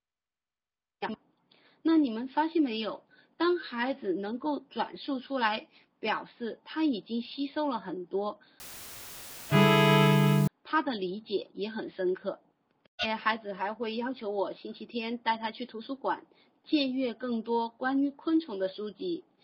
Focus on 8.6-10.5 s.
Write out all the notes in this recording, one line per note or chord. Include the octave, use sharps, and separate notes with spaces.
D3 G3 E4 G#4 A4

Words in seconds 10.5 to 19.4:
他的理解也很深刻。哎，孩子还会要求我星期天带他去图书馆借阅更多关于昆虫的书籍，